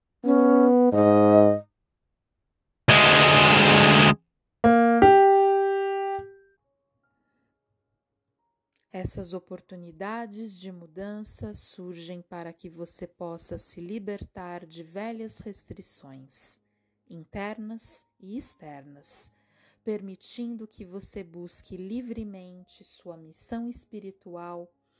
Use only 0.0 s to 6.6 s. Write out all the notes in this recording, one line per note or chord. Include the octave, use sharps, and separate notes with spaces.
B3 C#4
G#2 D#5
D2 G#3
A#3
G4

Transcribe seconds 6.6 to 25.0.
Essas oportunidades de mudança surgem para que você possa se libertar de velhas restrições, internas e externas, permitindo que você busque livremente sua missão espiritual